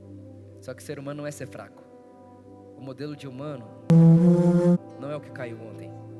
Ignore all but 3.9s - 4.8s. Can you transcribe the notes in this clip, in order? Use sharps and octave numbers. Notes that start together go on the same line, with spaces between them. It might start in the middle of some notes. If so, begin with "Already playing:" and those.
Already playing: E3
F3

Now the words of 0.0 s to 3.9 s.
Só que ser humano não é ser fraco. O modelo de humano